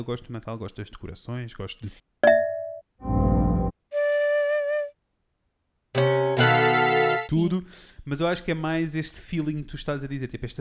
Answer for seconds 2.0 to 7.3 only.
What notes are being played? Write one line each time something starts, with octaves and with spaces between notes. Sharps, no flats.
D5 E5
F1 A#1 G2 C4
D5
C3 C#4
B2 D#3 A4 F5 F#5 B6